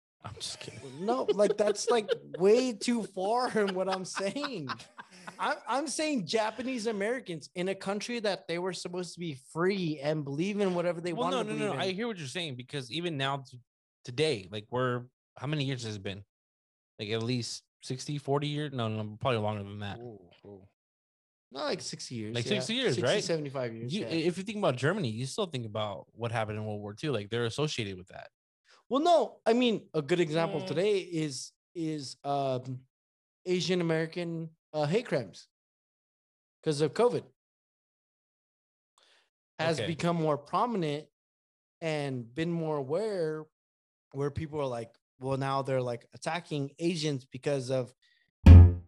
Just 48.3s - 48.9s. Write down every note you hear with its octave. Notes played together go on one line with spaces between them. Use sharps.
F2